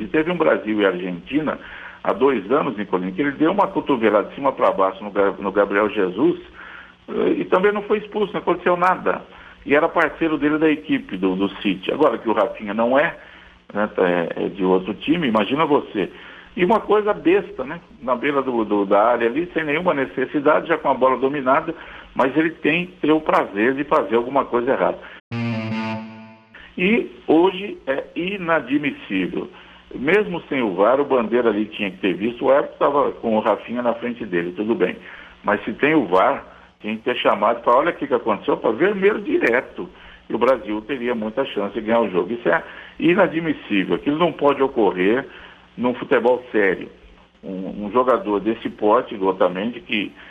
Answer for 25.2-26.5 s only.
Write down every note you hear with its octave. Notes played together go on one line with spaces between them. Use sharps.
A#2
A2
A2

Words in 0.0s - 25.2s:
E teve um Brasil e Argentina há dois anos, Nicolino, que ele deu uma cotovelada de cima para baixo no, no, Gabriel Jesus eh, e também não foi expulso, não aconteceu nada. E era parceiro dele da equipe do, do City. Agora que o Rafinha não é, né, é, é de outro time, imagina você. E uma coisa besta, né? Na beira do, do, da área ali, sem nenhuma necessidade, já com a bola dominada, mas ele tem ter o prazer de fazer alguma coisa errada.